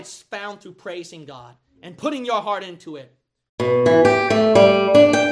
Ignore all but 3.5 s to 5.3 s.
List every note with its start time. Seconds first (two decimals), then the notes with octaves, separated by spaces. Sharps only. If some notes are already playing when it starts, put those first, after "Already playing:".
3.60 B2
3.86 E3
4.05 G4
4.30 A3
4.55 G3
4.95 D4
5.13 G5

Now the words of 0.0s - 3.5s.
It's found through praising God and putting your heart into it.